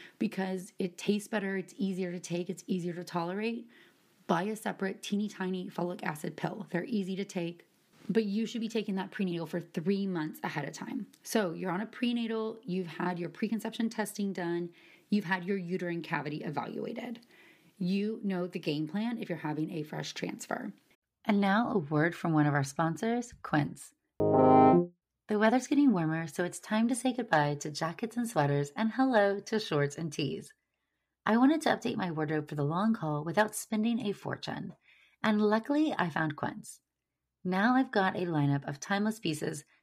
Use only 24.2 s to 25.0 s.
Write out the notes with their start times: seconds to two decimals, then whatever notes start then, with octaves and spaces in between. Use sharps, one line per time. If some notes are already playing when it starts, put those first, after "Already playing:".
Already playing: G#1 G#2 D#3
24.32 C3 C4
24.71 F3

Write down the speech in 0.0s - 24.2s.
because it tastes better, it's easier to take, it's easier to tolerate, buy a separate teeny tiny folic acid pill. They're easy to take, but you should be taking that prenatal for three months ahead of time. So you're on a prenatal, you've had your preconception testing done, you've had your uterine cavity evaluated. You know the game plan if you're having a fresh transfer. And now a word from one of our sponsors, Quince.